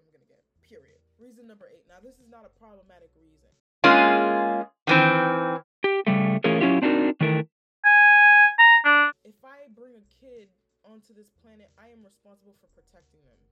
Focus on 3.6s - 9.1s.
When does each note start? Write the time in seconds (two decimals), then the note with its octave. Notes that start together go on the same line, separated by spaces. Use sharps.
3.84 G#3 A#3 C#4 F4 G#4
4.87 D#3 E3 C4
5.84 G4
6.07 C#3 G3 A3
6.44 E3 A3 C#4 F4 G#4 A#4
6.60 F#3 C#4 E4 F4 G4
6.82 C4 D4 D#4 F#4 A#4
7.21 D#3 E3 A3 A#4
7.85 G#5
8.59 A#5
8.85 D4